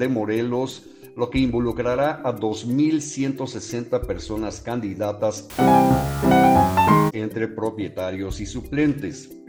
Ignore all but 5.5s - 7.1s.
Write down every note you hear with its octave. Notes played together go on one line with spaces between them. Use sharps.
C3 E3 G3 F#5
G#5
G5
C#2
C3 E3 G3
F#5
G5
F#2 G#5
A5
D#3 G#3 C6